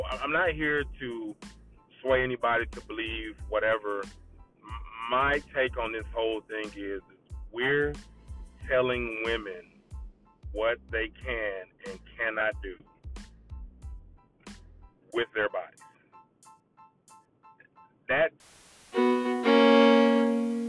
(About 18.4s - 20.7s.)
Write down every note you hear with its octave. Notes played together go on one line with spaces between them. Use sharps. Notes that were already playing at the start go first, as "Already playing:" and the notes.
B3 F#4
A#3 C#4